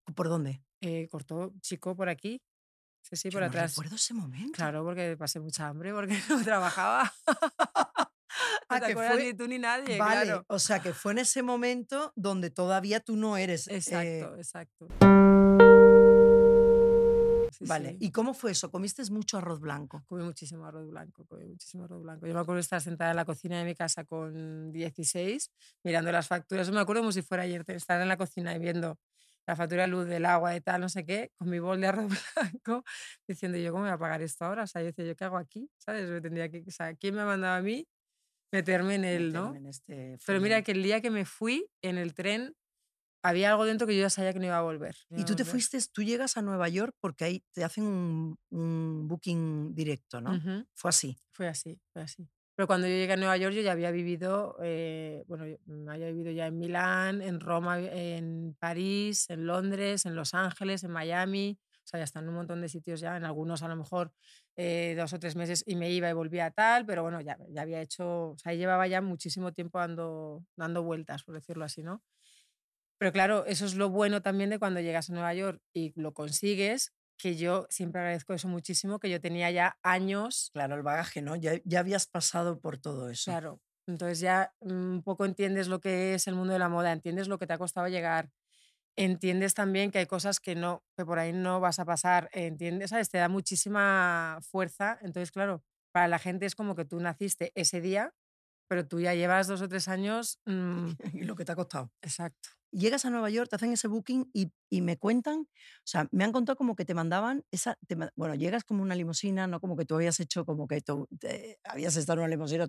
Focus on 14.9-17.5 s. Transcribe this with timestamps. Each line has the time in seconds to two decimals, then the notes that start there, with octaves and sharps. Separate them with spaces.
15.01 G3
15.60 A#4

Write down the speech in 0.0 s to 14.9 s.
¿Por dónde? Eh, cortó chico por aquí. Sí, sí, Yo por no atrás. recuerdo ese momento. Claro, porque pasé mucha hambre, porque no trabajaba. Ah, te que acuerdas fue- ni tú ni nadie, Vale, claro. o sea que fue en ese momento donde todavía tú no eres. eh, Exacto, exacto.